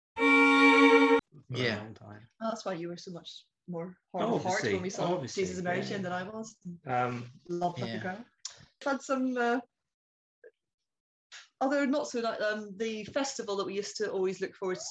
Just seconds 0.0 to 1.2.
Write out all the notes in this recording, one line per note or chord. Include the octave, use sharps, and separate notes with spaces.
C#4 A#4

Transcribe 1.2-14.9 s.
for Yeah. a long time. Oh, that's why you were so much more hard of heart when we saw obviously, Jesus and Mary yeah. Chain than I was. Um, Love that Yeah. girl. Had some uh, other not so like um, the festival that we used to always look forward to